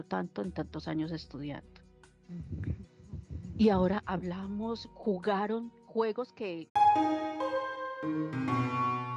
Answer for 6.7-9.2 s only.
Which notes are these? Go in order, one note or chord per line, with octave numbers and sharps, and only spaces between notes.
G#5
D#4
C5
D#3
C3
B2